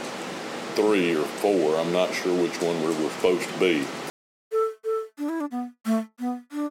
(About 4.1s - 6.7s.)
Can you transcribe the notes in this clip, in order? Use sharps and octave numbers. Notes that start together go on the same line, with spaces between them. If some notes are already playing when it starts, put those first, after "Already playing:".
A4
A4
D4
E4
D4
B3
A3
B3
D4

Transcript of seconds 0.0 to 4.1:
three or four. I'm not sure which one we were supposed to be,